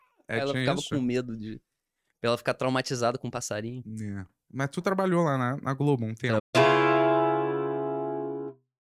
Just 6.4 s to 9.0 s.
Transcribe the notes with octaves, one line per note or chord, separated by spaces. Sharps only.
C#3 B3 E4 F4